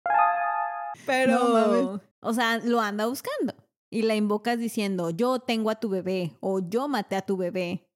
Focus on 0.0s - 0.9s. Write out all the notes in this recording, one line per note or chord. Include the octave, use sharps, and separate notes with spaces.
F5 G#5 A5 D#6